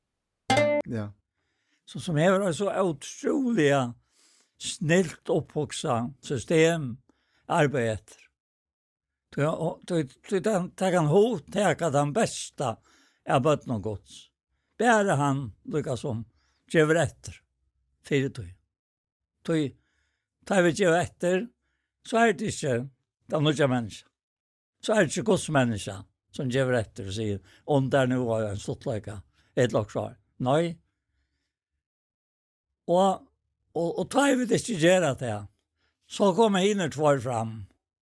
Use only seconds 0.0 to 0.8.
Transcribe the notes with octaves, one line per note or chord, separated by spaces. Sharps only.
C4
D4